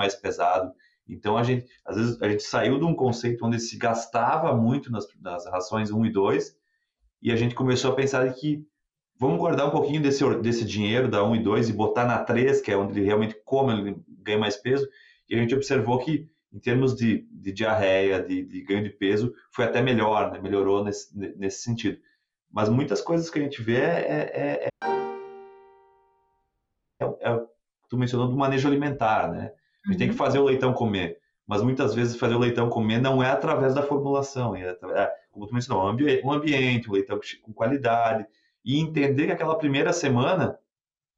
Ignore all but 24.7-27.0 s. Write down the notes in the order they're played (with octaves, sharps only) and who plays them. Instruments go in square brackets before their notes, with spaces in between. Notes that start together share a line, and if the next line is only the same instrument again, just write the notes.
[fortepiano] G4 A#4 G5